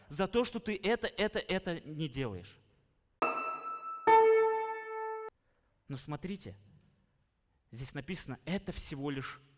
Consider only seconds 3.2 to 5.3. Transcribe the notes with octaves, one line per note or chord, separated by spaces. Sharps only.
E6
A4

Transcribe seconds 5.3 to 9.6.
Но смотрите, здесь написано, это всего лишь